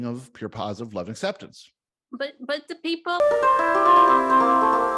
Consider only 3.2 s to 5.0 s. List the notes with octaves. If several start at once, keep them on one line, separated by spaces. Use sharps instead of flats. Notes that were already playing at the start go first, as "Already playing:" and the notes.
Already playing: D5
A#4
C5
E4
G4
F4
E4
C4
C4
A#3
A3
A#3